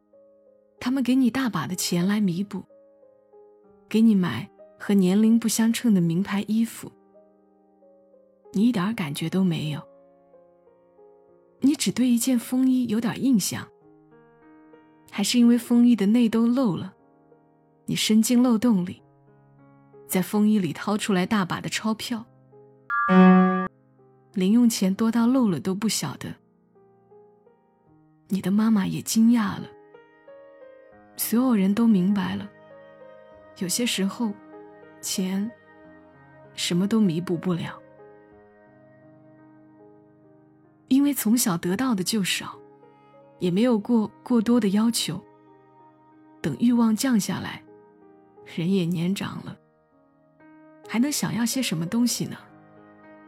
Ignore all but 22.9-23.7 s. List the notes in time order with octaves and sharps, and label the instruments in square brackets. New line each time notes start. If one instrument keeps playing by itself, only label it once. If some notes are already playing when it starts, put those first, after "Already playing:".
Already playing: [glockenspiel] D6 F6 G#6
[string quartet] F#3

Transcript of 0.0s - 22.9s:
他们给你大把的钱来弥补，给你买和年龄不相称的名牌衣服，你一点感觉都没有。你只对一件风衣有点印象，还是因为风衣的内兜漏了，你伸进漏洞里，在风衣里掏出来大把的钞票，